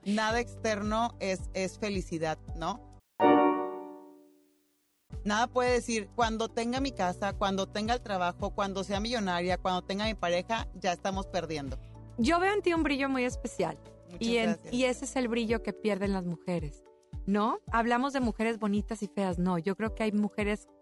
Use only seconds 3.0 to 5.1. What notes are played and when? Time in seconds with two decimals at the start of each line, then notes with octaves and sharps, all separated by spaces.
3.20 D4 F#4 A#4 D5 F#5 A#5